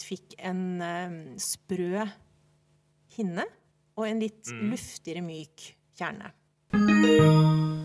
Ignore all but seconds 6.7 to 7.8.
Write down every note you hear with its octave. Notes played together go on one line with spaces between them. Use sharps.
G#3
D#4
A#4
D#3